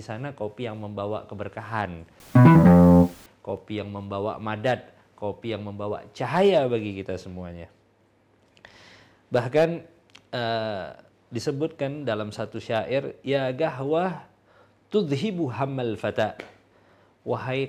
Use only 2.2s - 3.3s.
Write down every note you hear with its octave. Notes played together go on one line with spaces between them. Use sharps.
B2
E3
E2
F2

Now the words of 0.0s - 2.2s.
sana kopi yang membawa keberkahan,